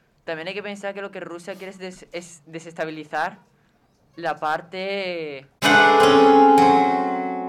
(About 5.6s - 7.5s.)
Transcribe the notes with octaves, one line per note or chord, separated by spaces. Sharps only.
G#3 A3 D4 B4 C5 F#5
C4 C#4
F#3 C5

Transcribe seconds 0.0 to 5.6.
también hay que pensar que lo que Rusia quiere es, des- es desestabilizar la parte